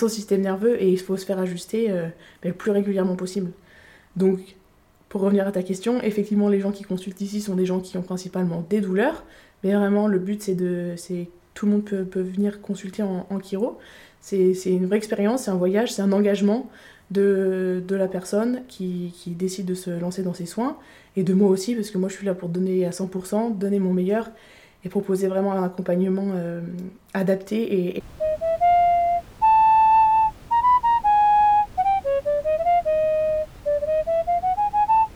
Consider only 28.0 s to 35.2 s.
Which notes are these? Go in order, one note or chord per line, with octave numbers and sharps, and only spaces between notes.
D#5
E5
F5
A5
A#5
B5
A#5
G#5
F#5
G5
C#5
D5
D#5
E5
F5
D#5
D5
D5
D#5
E5
F5
F#5
G#5
G#5
A5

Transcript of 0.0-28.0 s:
au système nerveux et il faut se faire ajuster euh, le plus régulièrement possible. Donc, pour revenir à ta question, effectivement, les gens qui consultent ici sont des gens qui ont principalement des douleurs, mais vraiment, le but, c'est de. C'est, tout le monde peut, peut venir consulter en, en chiro. C'est, c'est une vraie expérience, c'est un voyage, c'est un engagement de, la personne qui, qui, décide de se lancer dans ses soins, et de moi aussi, parce que moi, je suis là pour donner à 100%, donner mon meilleur et proposer vraiment un accompagnement euh, adapté